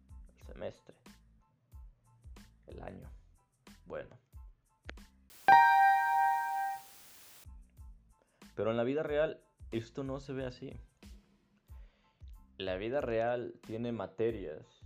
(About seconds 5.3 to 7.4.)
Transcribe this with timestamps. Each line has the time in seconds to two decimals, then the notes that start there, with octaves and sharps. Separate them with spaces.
5.48 G5 A#5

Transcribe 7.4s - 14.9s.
Pero en la vida real esto no se ve así la vida real tiene materias,